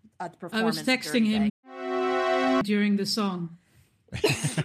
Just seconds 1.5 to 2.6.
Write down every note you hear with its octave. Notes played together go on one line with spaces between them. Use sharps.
C4 F#4 E5